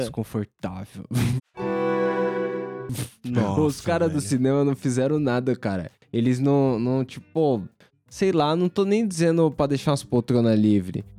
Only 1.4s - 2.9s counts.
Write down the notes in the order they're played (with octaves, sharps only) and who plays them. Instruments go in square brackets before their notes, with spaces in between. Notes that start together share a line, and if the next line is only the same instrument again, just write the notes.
[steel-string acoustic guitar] C3 G4 A5 [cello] G3 E4 [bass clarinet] F#4 [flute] B4